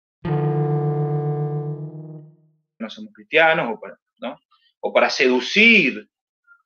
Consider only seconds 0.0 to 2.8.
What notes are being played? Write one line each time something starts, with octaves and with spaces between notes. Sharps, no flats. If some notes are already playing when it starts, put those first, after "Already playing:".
D3 D#3 F3